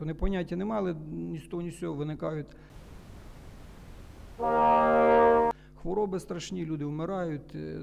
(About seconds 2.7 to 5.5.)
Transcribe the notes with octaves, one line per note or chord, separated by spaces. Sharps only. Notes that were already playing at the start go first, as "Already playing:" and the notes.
D#2 A#3